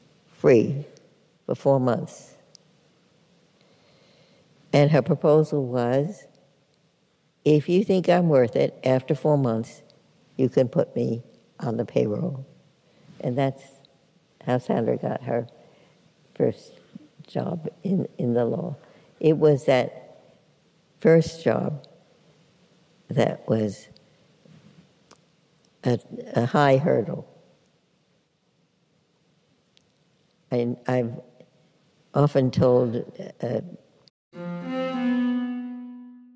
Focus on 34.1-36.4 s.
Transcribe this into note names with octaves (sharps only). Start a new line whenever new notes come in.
F3
C4
B3